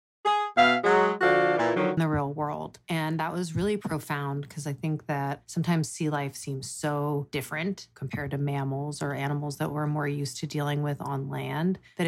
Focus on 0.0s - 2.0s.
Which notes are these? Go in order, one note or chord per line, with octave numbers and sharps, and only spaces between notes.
G#4
B2 B3 E5 F5
F#3 G#3
D3 F3 F#4 A4 D5 F5
A#2 E3 E4
D3 D#3 F3 F#3